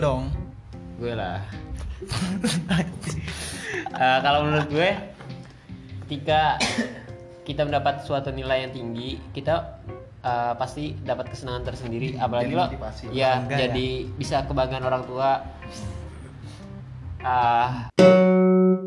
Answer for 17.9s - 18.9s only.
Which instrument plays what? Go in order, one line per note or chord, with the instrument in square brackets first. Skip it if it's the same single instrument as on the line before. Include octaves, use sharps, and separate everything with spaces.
[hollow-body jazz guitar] F#3